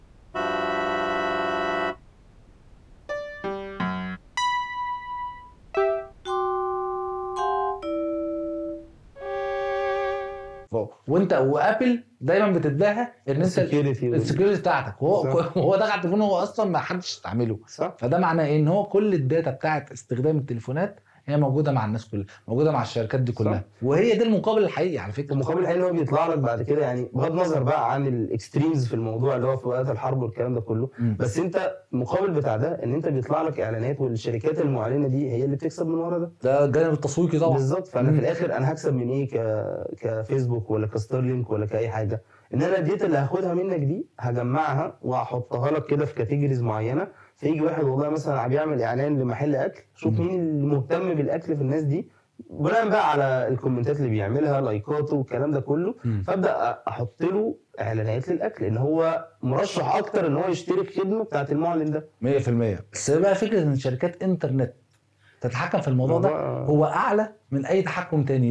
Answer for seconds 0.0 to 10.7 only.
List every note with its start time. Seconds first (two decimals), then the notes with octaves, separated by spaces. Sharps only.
0.35 G2 F3 F#4 E5 B5
3.09 D5
3.44 G3
3.80 F#2
4.37 B5
5.74 G4 E5
6.25 F#4 G5 C6 D6
7.36 G4 F5 F#5 G#5 C6
7.82 E4 D5
9.20 G4 C#5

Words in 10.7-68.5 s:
وانت وآبل دايما بتتباهى إن أنت ال security بتاعتك. وهو صح. هو دخل على التليفون هو أصلا ما حدش استعمله. صح. فده معناه إن هو كل ال data بتاعت استخدام التليفونات هي موجودة مع الناس كلها موجودة مع الشركات دي كلها. صح. وهي دي المقابل الحقيقي على فكرة. المقابل الحقيقي ان هو بيطلع لك بعد كده يعني بغض النظر بقى عن ال extremes في الموضوع اللي هو في وقت الحرب والكلام ده كله مم. بس انت المقابل بتاع ده ان انت بيطلع لك اعلانات والشركات المعلنة دي هي اللي بتكسب من ورا ده. ده الجانب التسويقي طبعا. بالظبط. فأنا مم. في الآخر أنا هكسب من إيه ك... كفيسبوك ولا كستارلينك ولا كاي حاجة. إن أنا ال data اللي هاخدها منك دي هجمعها وهحطها لك كده في categories معينة فيجي واحد والله مثلا بيعمل إعلان لمحل أكل شوف. مين المهتم بالأكل في الناس دي بناء بقى على الكومنتات اللي بيعملها لايكاته والكلام ده كله. فأبدأ أحط له إعلانات للأكل إن هو مرشح أكتر إن هو يشتري الخدمة بتاعت المعلن ده. 100% بس بقى فكرة إن شركات إنترنت تتحكم في الموضوع ده هو أعلى من أي تحكم تاني.